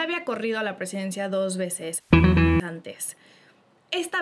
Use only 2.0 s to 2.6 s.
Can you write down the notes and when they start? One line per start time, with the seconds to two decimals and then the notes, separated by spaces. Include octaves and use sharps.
2.12 E2 E3
2.24 F#3
2.37 E3